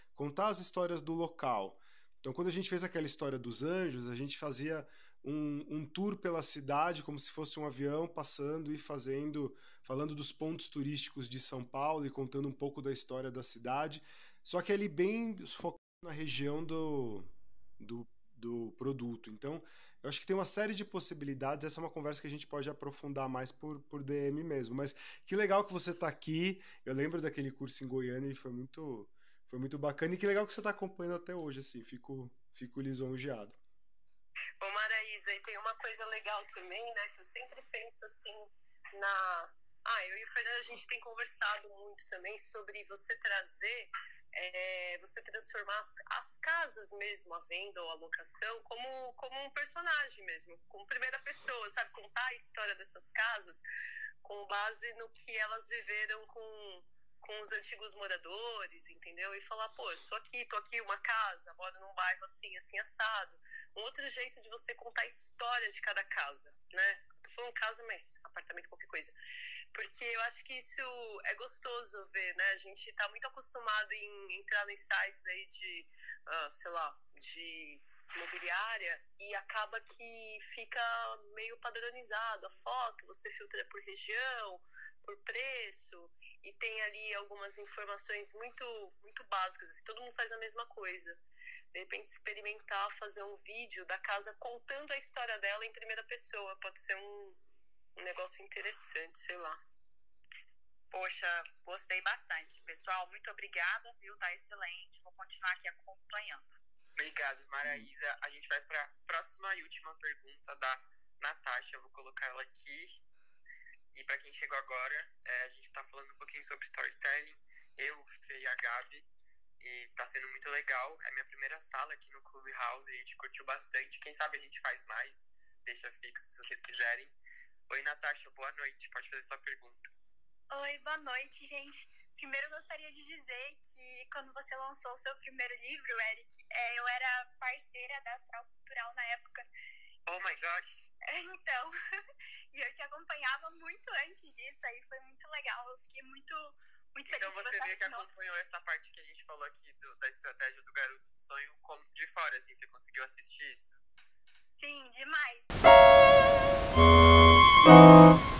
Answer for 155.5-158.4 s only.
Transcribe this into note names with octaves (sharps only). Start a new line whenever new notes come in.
C#5 E5 F5 A#5
E2 C6 C#6
E3 C4 D#4 D#5 F#5